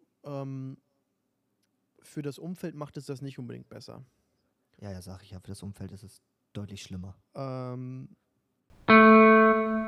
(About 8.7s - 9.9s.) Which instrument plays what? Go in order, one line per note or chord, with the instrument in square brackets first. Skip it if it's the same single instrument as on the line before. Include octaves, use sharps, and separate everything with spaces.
[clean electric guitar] A3